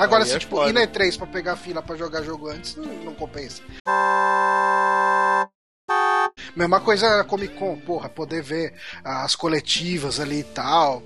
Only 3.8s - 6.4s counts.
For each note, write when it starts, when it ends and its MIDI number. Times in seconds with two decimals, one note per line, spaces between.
3.87 5.42 55
3.87 5.42 72
3.87 5.42 81
5.89 6.25 66
5.89 6.25 68
5.89 6.25 79
5.89 6.25 81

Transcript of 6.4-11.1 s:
Mesma coisa Comic Con, porra, poder ver as coletivas ali e tal.